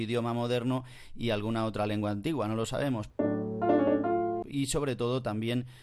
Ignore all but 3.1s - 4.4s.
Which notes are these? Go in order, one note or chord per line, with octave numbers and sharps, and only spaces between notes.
A2 F#3 A3 D4
F4
D4
C#4
D4
F4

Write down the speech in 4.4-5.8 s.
Y sobre todo también